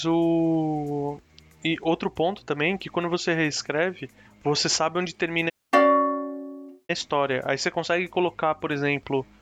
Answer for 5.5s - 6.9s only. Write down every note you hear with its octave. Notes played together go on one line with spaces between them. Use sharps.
C#4 F#4 D5 F5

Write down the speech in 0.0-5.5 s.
o. E outro ponto também, que quando você reescreve, você sabe onde termina